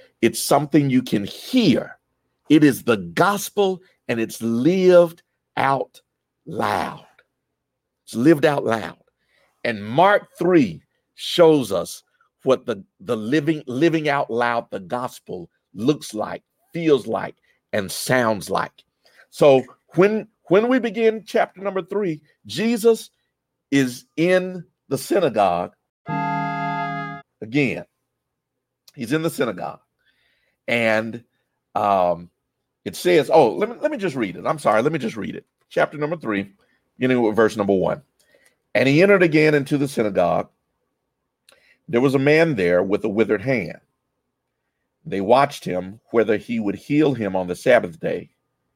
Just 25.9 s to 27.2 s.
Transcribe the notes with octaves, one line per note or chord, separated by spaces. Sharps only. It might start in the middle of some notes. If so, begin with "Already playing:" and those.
D#3 G3 C#4 G#4 F5 A5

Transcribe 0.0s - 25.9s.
It's something you can hear. It is the gospel and it's lived out loud. It's lived out loud. And mark 3 shows us what the the living living out loud the gospel looks like feels like and sounds like. So when when we begin chapter number three jesus is in the synagogue